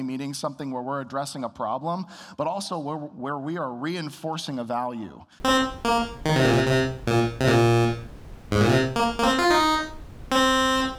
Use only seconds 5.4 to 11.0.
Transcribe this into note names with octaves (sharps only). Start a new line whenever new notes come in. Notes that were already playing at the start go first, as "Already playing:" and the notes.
C4
A#3
D#3
C3
A#2
C3
C3
A#2
C3
A#2
G#2
A#2
C3
A#3
A#3
C4
F4
D#4
C4